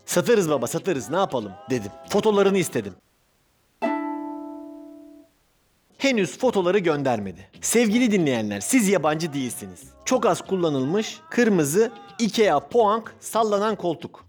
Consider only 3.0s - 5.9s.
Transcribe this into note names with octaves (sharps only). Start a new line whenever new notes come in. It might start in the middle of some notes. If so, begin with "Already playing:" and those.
D4 E4 E5 A5